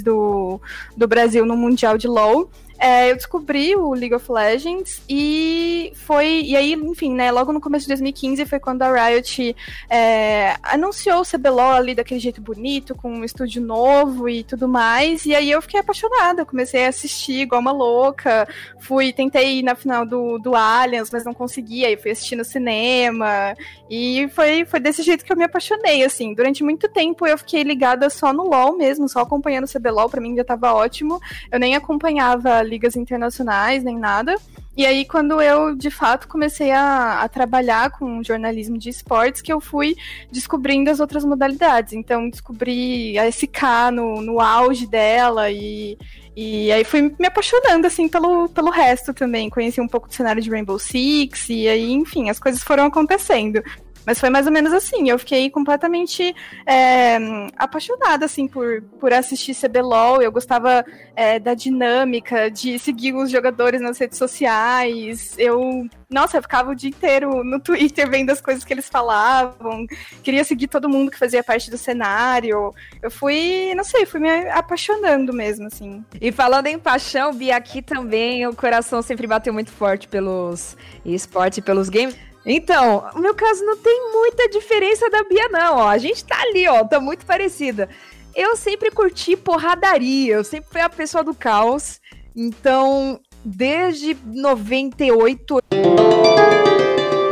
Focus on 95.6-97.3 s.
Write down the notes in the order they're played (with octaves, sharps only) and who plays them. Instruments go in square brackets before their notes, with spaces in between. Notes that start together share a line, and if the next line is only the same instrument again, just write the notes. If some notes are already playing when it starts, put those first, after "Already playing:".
[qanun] G3
F3
A3
B5
D6
G#4
D5
G4
C5
D5
G4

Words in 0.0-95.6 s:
do, do Brasil no Mundial de LoL, é, eu descobri o League of Legends e foi. E aí, enfim, né? Logo no começo de 2015 foi quando a Riot é, anunciou o CBLOL ali daquele jeito bonito, com um estúdio novo e tudo mais. E aí eu fiquei apaixonada. Comecei a assistir igual uma louca. Fui, tentei ir na final do, do Aliens, mas não consegui. Aí fui assistir no cinema. E foi, foi desse jeito que eu me apaixonei, assim. Durante muito tempo eu fiquei ligada só no LoL mesmo, só acompanhando o CBLOL. Pra mim já tava ótimo. Eu nem acompanhava ligas internacionais nem nada. E aí, quando eu, de fato, comecei a, a, trabalhar com jornalismo de esportes, que eu fui descobrindo as outras modalidades. Então, descobri a SK no, no auge dela e, e aí fui me apaixonando, assim, pelo, pelo resto também. Conheci um pouco do cenário de Rainbow Six e aí, enfim, as coisas foram acontecendo. Mas foi mais ou menos assim. Eu fiquei completamente é, apaixonada, assim, por, por assistir CBLOL. Eu gostava é, da dinâmica, de seguir os jogadores nas redes sociais. Eu, nossa, eu ficava o dia inteiro no Twitter vendo as coisas que eles falavam. Queria seguir todo mundo que fazia parte do cenário. Eu fui, não sei, fui me apaixonando mesmo, assim. E falando em paixão, Bia, aqui também o coração sempre bateu muito forte pelos esportes e pelos games. Então, o meu caso não tem muita diferença da Bia, não, ó. A gente tá ali, ó, tá muito parecida. Eu sempre curti porradaria, eu sempre fui a pessoa do caos. Então, desde 98